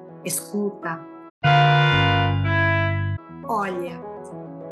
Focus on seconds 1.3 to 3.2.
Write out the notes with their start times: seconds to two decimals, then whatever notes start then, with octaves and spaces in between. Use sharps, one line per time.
1.44 A#2 D3 B4 F5
1.92 G1 C#4
2.44 E4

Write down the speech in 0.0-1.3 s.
escuta,